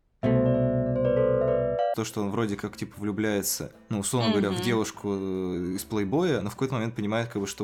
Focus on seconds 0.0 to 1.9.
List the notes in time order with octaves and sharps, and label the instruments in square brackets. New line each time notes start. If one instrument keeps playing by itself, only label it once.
[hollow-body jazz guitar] C2 B2 A3 [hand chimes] C5 E5
[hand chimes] C5
D5
C5 E5
D5
C5
B4 D5
A4 C5
E5
B4 D5
D5 F5